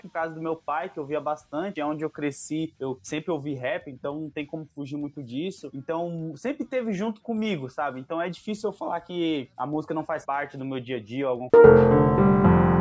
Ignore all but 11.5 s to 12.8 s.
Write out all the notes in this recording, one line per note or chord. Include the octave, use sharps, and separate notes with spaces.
A#4
F1 A4
D3
G3
F2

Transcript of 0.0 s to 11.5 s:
por causa do meu pai, que eu via bastante, é onde eu cresci, eu sempre ouvi rap, então não tem como fugir muito disso. Então, sempre teve junto comigo, sabe? Então é difícil eu falar que a música não faz parte do meu dia a dia ou alguma